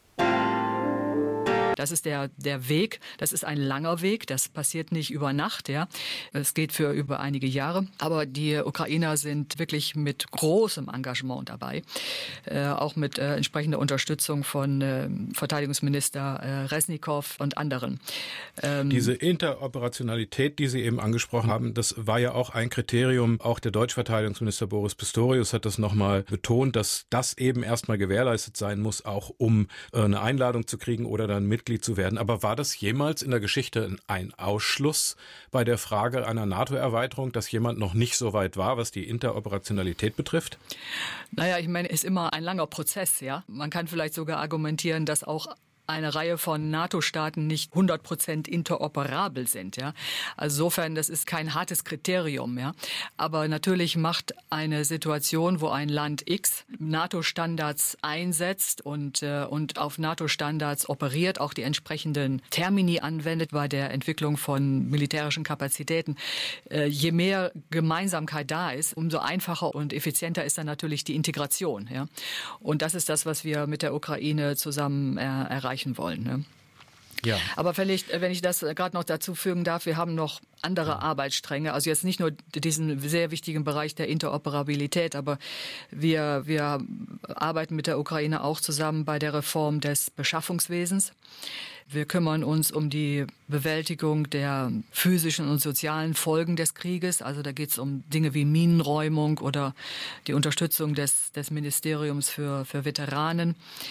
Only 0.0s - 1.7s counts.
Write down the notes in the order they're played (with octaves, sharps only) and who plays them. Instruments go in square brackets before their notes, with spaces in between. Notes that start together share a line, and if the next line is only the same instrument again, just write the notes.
[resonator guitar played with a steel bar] A2 G3 A#3 F4 [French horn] C4
[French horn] D4
A4
[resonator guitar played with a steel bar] A#2 G3 A#3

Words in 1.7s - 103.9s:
Das ist der, der Weg. Das ist ein langer Weg. Das passiert nicht über Nacht. Ja? Es geht für über einige Jahre. Aber die Ukrainer sind wirklich mit großem Engagement dabei. Äh, auch mit äh, entsprechender Unterstützung von äh, Verteidigungsminister Resnikow und anderen. Ähm, Diese Interoperationalität, die Sie eben angesprochen haben, das war ja auch ein Kriterium, Ministerium, auch der deutsche Verteidigungsminister Boris Pistorius hat das nochmal betont, dass das eben erstmal gewährleistet sein muss, auch um äh, eine Einladung zu kriegen oder dann Mitglied zu werden. Aber war das jemals in der Geschichte ein Ausschluss bei der Frage einer NATO-Erweiterung, dass jemand noch nicht so weit war, was die Interoperationalität betrifft? Naja, ich meine, ist immer ein langer Prozess, ja. Man kann vielleicht sogar argumentieren, dass auch eine Reihe von NATO-Staaten nicht 100 Prozent interoperabel sind. Ja? Also insofern, das ist kein hartes Kriterium. Ja? Aber natürlich macht eine Situation, wo ein Land X NATO-Standards einsetzt und, äh, und auf NATO-Standards operiert, auch die entsprechenden Termini anwendet bei der Entwicklung von militärischen Kapazitäten. Äh, je mehr Gemeinsamkeit da ist, umso einfacher und effizienter ist dann natürlich die Integration. Ja? Und das ist das, was wir mit der Ukraine zusammen äh, erreichen erreichen wollen. Ne? Ja. Aber vielleicht, wenn ich das gerade noch dazu fügen darf, wir haben noch andere Arbeitsstränge. Also jetzt nicht nur diesen sehr wichtigen Bereich der Interoperabilität, aber wir, wir arbeiten mit der Ukraine auch zusammen bei der Reform des Beschaffungswesens. Wir kümmern uns um die Bewältigung der physischen und sozialen Folgen des Krieges. Also da geht es um Dinge wie Minenräumung oder die Unterstützung des, des Ministeriums für, für Veteranen.